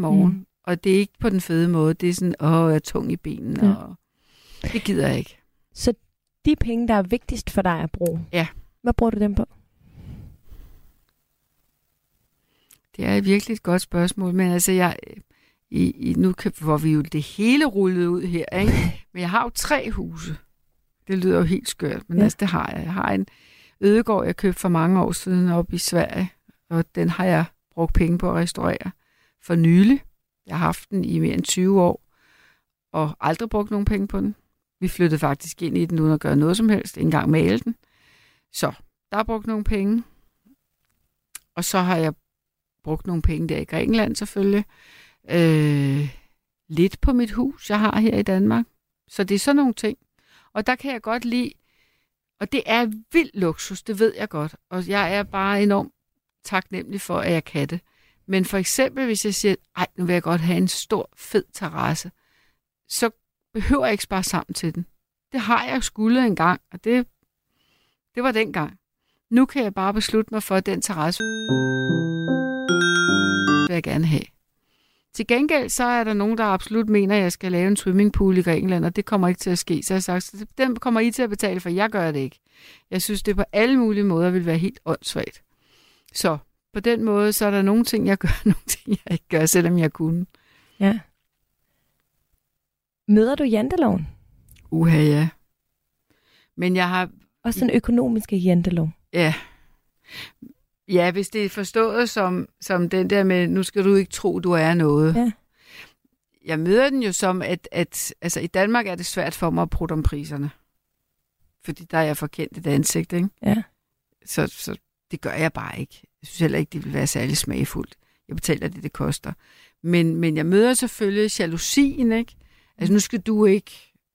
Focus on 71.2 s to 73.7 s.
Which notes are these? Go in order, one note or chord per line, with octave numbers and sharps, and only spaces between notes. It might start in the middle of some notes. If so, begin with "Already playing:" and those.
Already playing: A3 G6
C3
E3
C4
F3 F6
G6
F6
G2
D3 D6